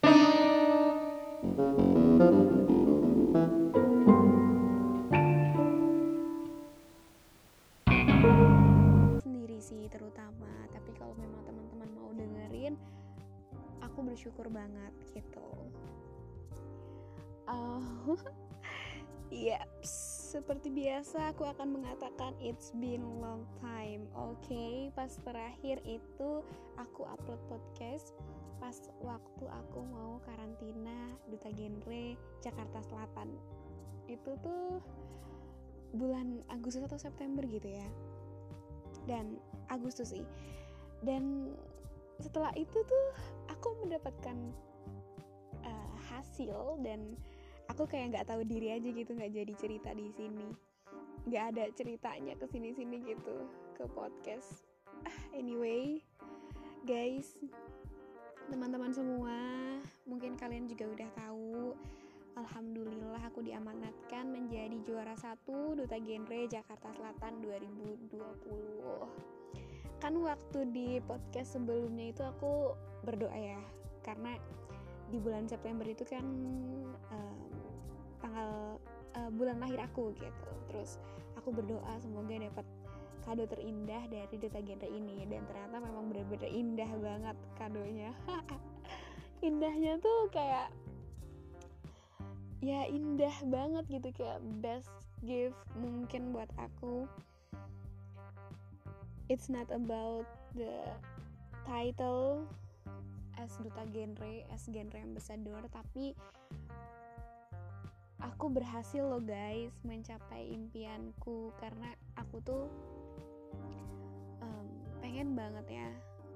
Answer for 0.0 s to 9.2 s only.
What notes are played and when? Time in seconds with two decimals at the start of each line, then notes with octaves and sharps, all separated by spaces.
0.03 D4 D#4
1.43 F#1
1.58 C#3
1.78 F#1
1.94 E2
2.20 F3
2.31 G2
2.51 C2
2.67 F1
2.86 D2
3.02 E2
3.15 F1
3.35 E3
3.74 B3 A#4 C5 B5
4.06 B1 G2 B3 A#4 G5 C6
5.11 D3 F4 A5 D7 E7
5.54 D4 E4
7.87 B1 B2
8.08 G1 G#3 C#4
8.24 A#4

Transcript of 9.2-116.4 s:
sendiri sih terutama. Tapi kalau memang teman-teman mau dengerin Aku bersyukur banget gitu. Uh, Yep, seperti biasa aku akan mengatakan it's been long time. Oke, okay? pas terakhir itu aku upload podcast pas waktu aku mau karantina duta genre Jakarta Selatan. Itu tuh bulan Agustus atau September gitu ya. Dan Agustus sih. Dan setelah itu tuh aku mendapatkan uh, hasil dan aku kayak nggak tahu diri aja gitu nggak jadi cerita di sini. Nggak ada ceritanya ke sini sini gitu ke podcast. Ah, anyway guys teman-teman semua mungkin kalian juga udah tahu. Alhamdulillah aku diamanatkan menjadi juara satu Duta Genre Jakarta Selatan 2020 Kan waktu di podcast sebelumnya itu aku berdoa ya Karena di bulan September itu kan um, tanggal uh, bulan lahir aku gitu. Terus aku berdoa semoga dapat kado terindah dari duta genre ini. Dan ternyata memang benar-benar indah banget kadonya. Indahnya tuh kayak ya indah banget gitu. Kayak best gift mungkin buat aku. It's not about the title as duta genre as genre ambassador tapi aku berhasil loh guys mencapai impianku karena aku tuh um, pengen banget ya